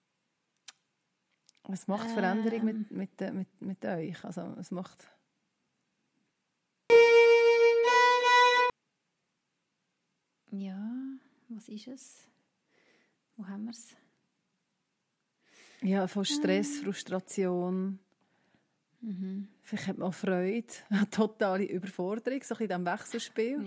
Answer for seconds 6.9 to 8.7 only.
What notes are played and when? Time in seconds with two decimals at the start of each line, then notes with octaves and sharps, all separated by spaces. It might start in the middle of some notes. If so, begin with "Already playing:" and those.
Already playing: A#4
7.84 B4
8.22 B4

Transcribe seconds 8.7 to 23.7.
Ja, was ist es? Wo haben wir es? Ja, von Stress, Frustration. Vielleicht hat man auch Freude, totale Überforderung, so ein bisschen in diesem Wechselspiel.